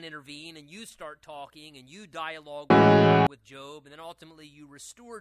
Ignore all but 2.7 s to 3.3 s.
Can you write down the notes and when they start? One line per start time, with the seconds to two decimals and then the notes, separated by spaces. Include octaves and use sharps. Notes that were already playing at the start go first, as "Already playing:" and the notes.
Already playing: A2 E3 G#3 C#4 F#4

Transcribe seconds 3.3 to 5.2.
with Job and then ultimately you restore